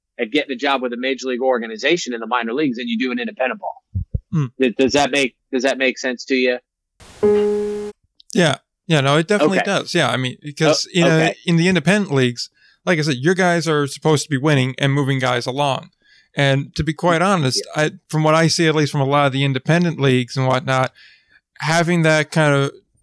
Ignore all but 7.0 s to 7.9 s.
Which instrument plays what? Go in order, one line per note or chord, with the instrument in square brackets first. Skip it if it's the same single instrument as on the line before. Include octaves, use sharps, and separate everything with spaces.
[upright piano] G#3